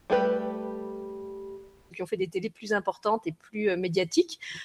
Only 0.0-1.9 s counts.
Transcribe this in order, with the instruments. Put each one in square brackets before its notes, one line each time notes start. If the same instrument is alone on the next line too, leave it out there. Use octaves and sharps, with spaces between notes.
[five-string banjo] G3 A3 G4 B4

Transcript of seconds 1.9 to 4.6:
qui ont fait des télés plus importantes et plus euh, médiatiques.